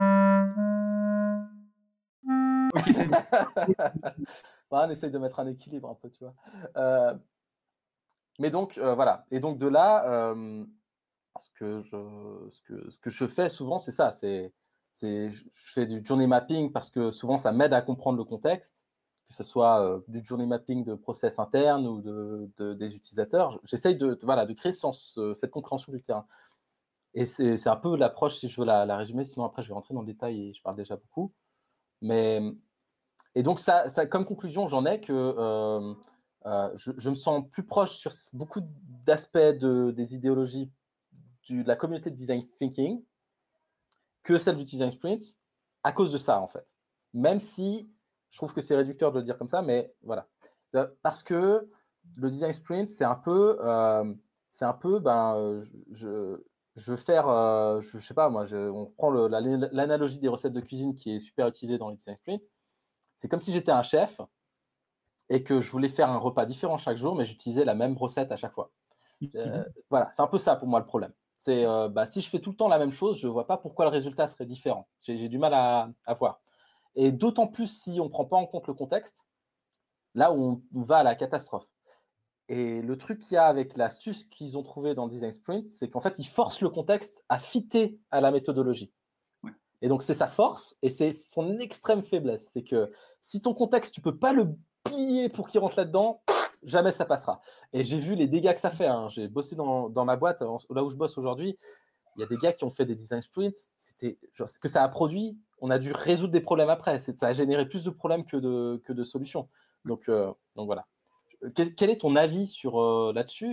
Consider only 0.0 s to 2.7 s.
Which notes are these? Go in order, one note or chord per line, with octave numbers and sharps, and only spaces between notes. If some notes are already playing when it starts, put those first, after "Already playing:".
Already playing: G3
G#3
C4